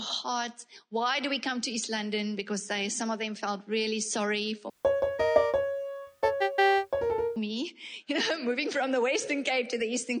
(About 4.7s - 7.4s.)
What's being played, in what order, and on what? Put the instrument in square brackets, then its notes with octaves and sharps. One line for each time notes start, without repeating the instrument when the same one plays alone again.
[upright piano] C#5
C#5
[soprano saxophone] A#4 [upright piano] D#5
[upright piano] D5
C#5
[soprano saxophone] A4 [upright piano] C#5
[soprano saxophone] G4
G4
[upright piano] C#5
A#4
A4
A#4